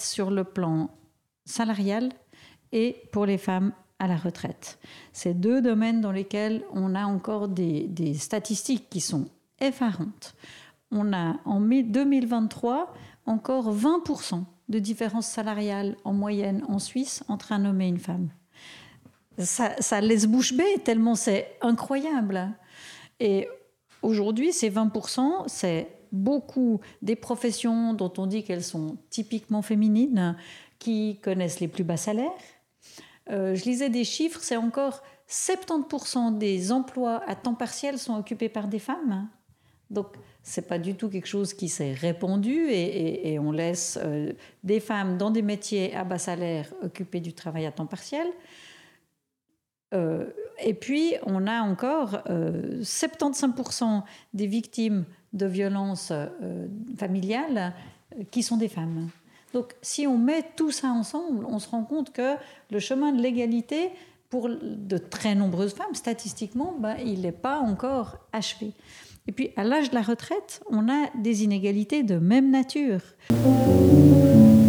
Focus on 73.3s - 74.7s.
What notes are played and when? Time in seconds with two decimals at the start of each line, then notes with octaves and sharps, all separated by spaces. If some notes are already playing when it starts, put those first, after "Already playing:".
Already playing: A#2
73.44 C4
73.66 F#2
73.89 D3
74.11 C#4
74.33 A2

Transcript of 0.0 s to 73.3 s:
sur le plan salarial et pour les femmes à la retraite. C'est deux domaines dans lesquels on a encore des, statistiques qui sont effarantes. On a en 2023 encore 20% de différence salariale en moyenne en Suisse entre un homme et une femme. Ça, ça laisse bouche bée tellement c'est incroyable. Et aujourd'hui, ces 20%, c'est beaucoup des professions dont on dit qu'elles sont typiquement féminines, qui connaissent les plus bas salaires. Euh, je lisais des chiffres, c'est encore 70% des emplois à temps partiel sont occupés par des femmes. Donc, c'est pas du tout quelque chose qui s'est répandu et, on laisse euh, des femmes dans des métiers à bas salaire occuper du travail à temps partiel. Euh, et puis, on a encore 75% euh, des victimes de violences euh, familiales qui sont des femmes. Donc, si on met tout ça ensemble, on se rend compte que le chemin de l'égalité, pour de très nombreuses femmes, statistiquement, ben, il n'est pas encore achevé. Et puis, à l'âge de la retraite, on a des inégalités de même nature,